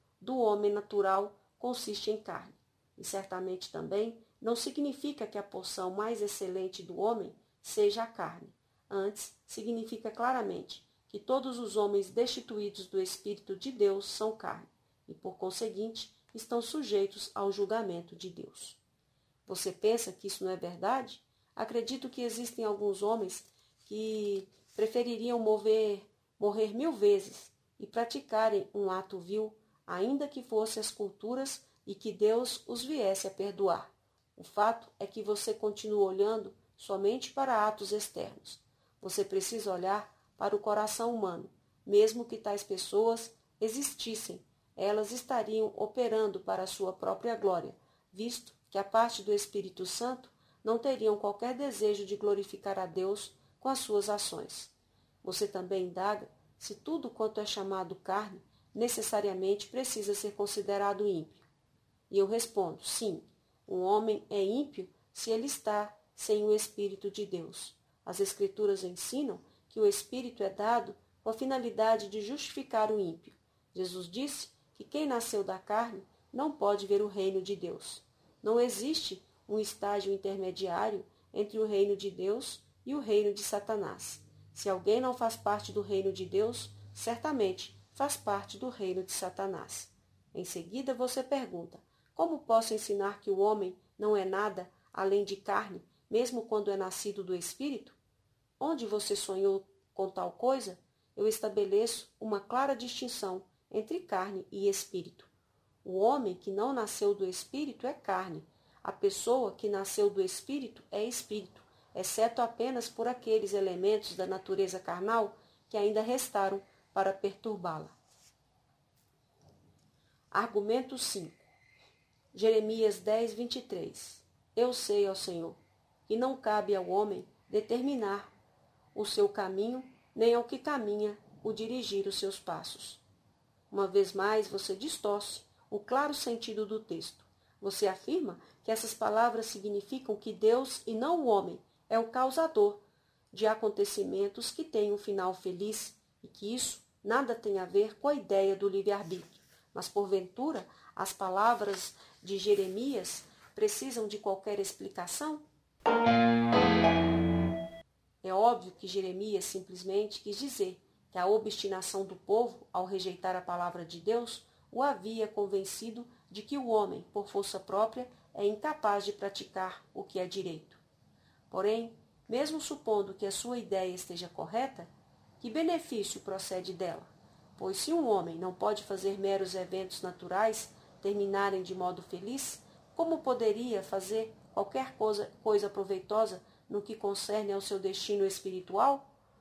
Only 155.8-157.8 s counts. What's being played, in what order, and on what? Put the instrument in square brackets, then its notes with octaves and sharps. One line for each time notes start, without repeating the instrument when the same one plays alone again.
[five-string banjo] A#3 A#4 A#5
[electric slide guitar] A#2 [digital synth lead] F5
[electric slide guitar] F2 E4 [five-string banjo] A3 B3 G#4
[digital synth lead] E5 [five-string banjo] G#5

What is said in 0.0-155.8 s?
do homem natural consiste em carne. E certamente também não significa que a porção mais excelente do homem seja a carne. Antes, significa claramente que todos os homens destituídos do Espírito de Deus são carne, e por conseguinte estão sujeitos ao julgamento de Deus. Você pensa que isso não é verdade? Acredito que existem alguns homens que prefeririam mover, morrer mil vezes e praticarem um ato vil, ainda que fosse as culturas e que Deus os viesse a perdoar. O fato é que você continua olhando somente para atos externos. Você precisa olhar para o coração humano. Mesmo que tais pessoas existissem, elas estariam operando para a sua própria glória, visto que a parte do Espírito Santo não teriam qualquer desejo de glorificar a Deus com as suas ações. Você também indaga se tudo quanto é chamado carne necessariamente precisa ser considerado ímpio. E eu respondo: sim, um homem é ímpio se ele está sem o Espírito de Deus. As Escrituras ensinam que o Espírito é dado com a finalidade de justificar o ímpio. Jesus disse que quem nasceu da carne não pode ver o reino de Deus. Não existe um estágio intermediário entre o reino de Deus e o reino de Satanás. Se alguém não faz parte do reino de Deus, certamente faz parte do reino de Satanás. Em seguida você pergunta: como posso ensinar que o homem não é nada além de carne, mesmo quando é nascido do Espírito? Onde você sonhou com tal coisa, eu estabeleço uma clara distinção entre carne e espírito. O homem que não nasceu do espírito é carne. A pessoa que nasceu do espírito é espírito, exceto apenas por aqueles elementos da natureza carnal que ainda restaram para perturbá-la. Argumento 5. Jeremias 10, 23. Eu sei, ó Senhor, que não cabe ao homem determinar o seu caminho, nem ao que caminha o dirigir os seus passos. Uma vez mais, você distorce o claro sentido do texto. Você afirma que essas palavras significam que Deus e não o homem é o causador de acontecimentos que têm um final feliz e que isso nada tem a ver com a ideia do livre-arbítrio. Mas, porventura, as palavras de Jeremias precisam de qualquer explicação?